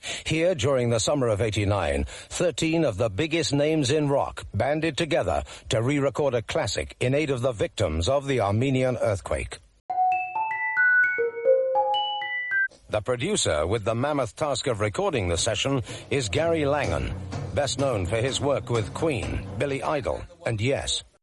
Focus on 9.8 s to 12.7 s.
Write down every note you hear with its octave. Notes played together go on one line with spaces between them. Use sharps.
F#5
E7
A5
B6
F#6
C#7
A#4
C5
G#5
F#7
B6
G6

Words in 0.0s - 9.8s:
Here, during the summer of 89, 13 of the biggest names in rock banded together to re-record a classic in aid of the victims of the Armenian earthquake.